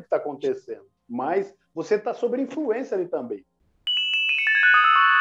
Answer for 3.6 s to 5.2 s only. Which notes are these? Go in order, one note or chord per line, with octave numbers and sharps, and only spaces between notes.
F#7
E7
E7
D#7
C#7
A6
G#6
F#6
D#6
E6
C#6